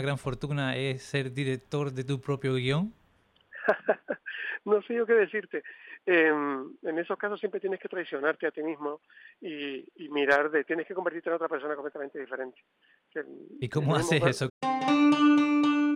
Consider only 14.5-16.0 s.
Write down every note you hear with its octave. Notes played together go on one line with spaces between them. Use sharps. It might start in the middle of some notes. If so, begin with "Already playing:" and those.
C4
C4
D4
D4
D4
D4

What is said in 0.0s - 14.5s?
gran fortuna es ser director de tu propio guion? no sé yo qué decirte. Em, en esos casos siempre tienes que traicionarte a ti mismo y, mirar de, tienes que convertirte en otra persona completamente diferente. ¿Y cómo haces eso?